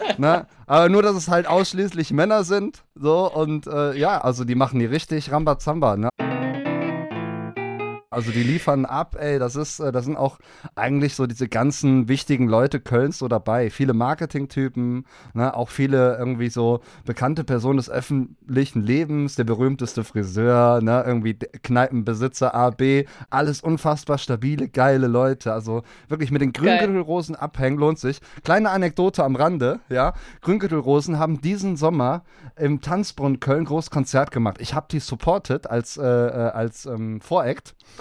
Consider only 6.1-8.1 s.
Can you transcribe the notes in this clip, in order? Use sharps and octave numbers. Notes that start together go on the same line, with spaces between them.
C3 D#3 A3
B3
C4
C#4
C3 E3 D4
E4
D#4
A2 E3 F4
A#2 G4
G#4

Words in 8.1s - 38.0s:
Also die liefern ab, ey, das ist, äh, da sind auch eigentlich so diese ganzen wichtigen Leute Kölns so dabei. Viele Marketingtypen, ne? Auch viele irgendwie so bekannte Personen des öffentlichen Lebens, der berühmteste Friseur, ne? Irgendwie Kneipenbesitzer A, B, alles unfassbar stabile, geile Leute. Also wirklich mit den. Grüngürtelrosen abhängen lohnt sich. Kleine Anekdote am Rande, ja. Grüngürtelrosen haben diesen Sommer im Tanzbrunnen Köln großes Konzert gemacht. Ich habe die supported als, äh, äh, als ähm, Voract